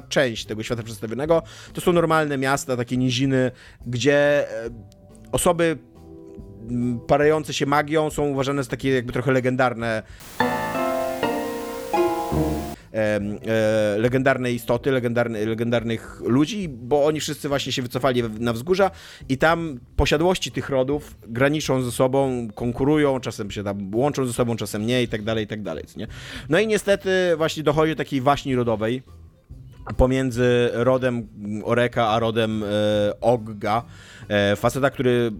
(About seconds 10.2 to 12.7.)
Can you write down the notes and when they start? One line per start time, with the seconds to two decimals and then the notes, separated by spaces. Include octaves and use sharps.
10.40 A1 B3 A5
10.75 C4 F4 E5
11.23 A#3 D4 A#4 C5 A#5
11.93 E4 F4 G#5
12.32 D2 D#3